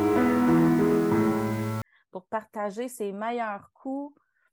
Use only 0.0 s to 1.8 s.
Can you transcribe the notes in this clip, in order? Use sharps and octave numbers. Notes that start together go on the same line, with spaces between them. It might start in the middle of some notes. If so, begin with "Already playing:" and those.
Already playing: G#2 G#3 E4
B3
E3
G#3
A2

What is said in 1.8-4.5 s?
pour partager ses meilleurs coups,